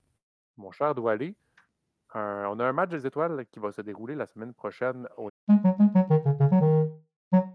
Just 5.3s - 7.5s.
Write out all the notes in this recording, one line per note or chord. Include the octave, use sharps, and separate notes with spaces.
G#3
F#3
G#3
F#3
D#3
C#3
C#3
F#3
D#3
F#3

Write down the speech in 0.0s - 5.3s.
Mon cher Doualé, un- on a un match des étoiles qui va se dérouler la semaine prochaine au